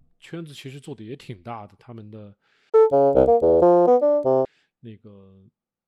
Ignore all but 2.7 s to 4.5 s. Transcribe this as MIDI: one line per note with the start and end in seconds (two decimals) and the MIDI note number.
2.74 2.85 69
2.92 3.10 49
3.15 3.23 36
3.28 3.37 58
3.42 3.61 40
3.62 3.85 53
3.87 3.96 59
4.02 4.19 62
4.25 4.42 48